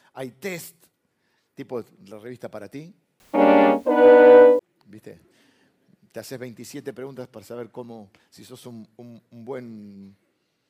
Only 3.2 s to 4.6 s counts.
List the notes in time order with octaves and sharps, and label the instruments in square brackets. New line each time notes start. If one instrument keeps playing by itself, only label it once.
[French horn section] G3 G#3 A#3 C#4 D4
B3 D4 D#4 B4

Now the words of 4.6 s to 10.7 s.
¿viste? Te haces 27 preguntas para saber cómo, si sos un, buen,